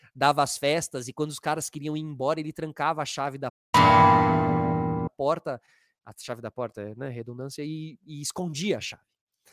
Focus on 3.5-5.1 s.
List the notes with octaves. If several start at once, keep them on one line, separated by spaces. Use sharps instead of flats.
E2 G2 A#2 B5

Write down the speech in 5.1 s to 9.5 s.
porta, a chave da porta, né, redundância, e, e escondia a chave.